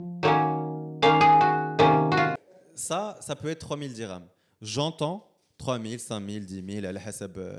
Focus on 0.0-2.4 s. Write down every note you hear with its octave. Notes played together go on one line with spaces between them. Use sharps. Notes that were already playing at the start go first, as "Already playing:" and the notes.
Already playing: F3
D#3 F#3 A#3 C#4 C#5
D#3 A#3 C#4 F5
G#4
F#4
C3 D#3 A#3 C#4
F#4
F4